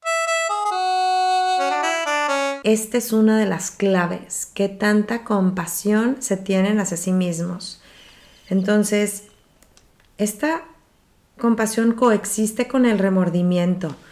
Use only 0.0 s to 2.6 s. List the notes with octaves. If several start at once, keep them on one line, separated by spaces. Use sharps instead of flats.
E5
E5
G#4
G#4
F#4
C#4
D4
E4
D4
C#4